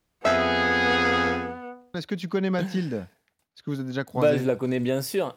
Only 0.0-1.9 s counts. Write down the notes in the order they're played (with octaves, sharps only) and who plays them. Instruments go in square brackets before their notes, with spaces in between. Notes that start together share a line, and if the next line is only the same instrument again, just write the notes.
[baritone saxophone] F2 [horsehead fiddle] B3 [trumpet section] G#4 [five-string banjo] E5